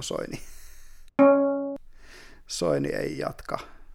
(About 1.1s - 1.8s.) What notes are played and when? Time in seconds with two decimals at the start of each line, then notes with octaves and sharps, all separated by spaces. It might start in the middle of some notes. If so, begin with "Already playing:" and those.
1.19 C#4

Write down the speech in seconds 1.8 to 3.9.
Soini ei jatka